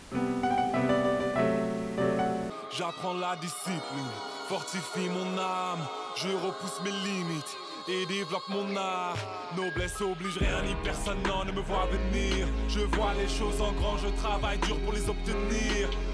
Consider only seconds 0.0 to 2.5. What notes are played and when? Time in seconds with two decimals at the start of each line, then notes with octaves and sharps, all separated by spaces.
0.12 C3 G3 B3
0.43 F#5
0.50 G5
0.58 F#5
0.74 C3 G3 B3 E5
0.89 D5
1.04 D5
1.20 D5
1.35 C3 F#3 A3 E5
1.98 C3 F#3 A3 D5
2.19 F#5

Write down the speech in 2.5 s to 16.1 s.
J'apprends la discipline, fortifie mon âme Je repousse mes limites et développe mon art. Noblesse oblige, rien ni personne n'en ne me voit venir. Je vois les choses en grand, je travaille dur pour les obtenir.